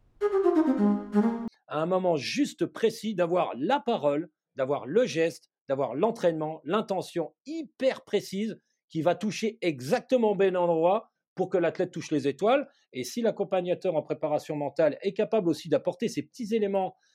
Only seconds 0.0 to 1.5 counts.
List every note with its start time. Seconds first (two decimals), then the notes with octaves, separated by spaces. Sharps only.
0.21 G#4
0.32 G4
0.43 F4
0.55 D#4
0.66 C4
0.78 G#3
1.13 G#3
1.22 A#3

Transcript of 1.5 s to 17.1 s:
à un moment juste précis, d'avoir la parole, d'avoir le geste, d'avoir l'entraînement, l'intention hyper précise qui va toucher exactement au bon endroit pour que l'athlète touche les étoiles. Et si l'accompagnateur en préparation mentale est capable aussi d'apporter ces petits éléments